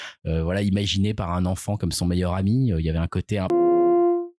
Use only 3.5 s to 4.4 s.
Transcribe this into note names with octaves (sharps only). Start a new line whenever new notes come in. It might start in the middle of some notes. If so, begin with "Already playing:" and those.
Already playing: E2 C#3 F3 F4